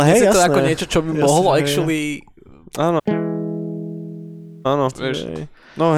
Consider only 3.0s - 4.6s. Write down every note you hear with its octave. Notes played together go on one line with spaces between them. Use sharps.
E3 G#3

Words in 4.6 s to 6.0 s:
áno. Vieš, Hej. No